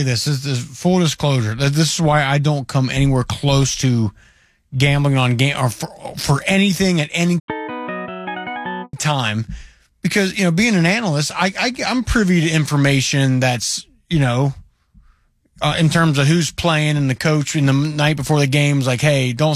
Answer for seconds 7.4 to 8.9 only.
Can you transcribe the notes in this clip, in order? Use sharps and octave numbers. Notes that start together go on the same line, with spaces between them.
D#4 A4
B3 B4
F#3 D#5
F#3 E5
D#4 G#5
F#5
B3 F#5
G#5
F#3 A5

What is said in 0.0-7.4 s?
you this, this is full disclosure. This is why I don't come anywhere close to gambling on game or for, for anything at any